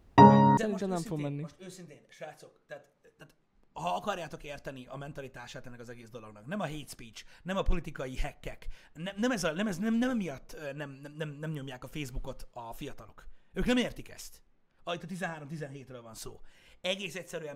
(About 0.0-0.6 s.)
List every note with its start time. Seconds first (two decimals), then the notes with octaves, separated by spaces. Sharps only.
0.18 C#3 G#3 C#4 A#5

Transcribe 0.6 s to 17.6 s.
Szerintem most nem fog menni. Most őszintén, srácok, tehát, tehát ha akarjátok érteni a mentalitását ennek az egész dolognak, nem a hate speech, nem a politikai hackek, nem, nem ez, a, nem, ez nem, nem miatt nem, nem, nem, nem nyomják a Facebookot a fiatalok. Ők nem értik ezt. Ah, itt a 13-17-ről van szó. Egész egyszerűen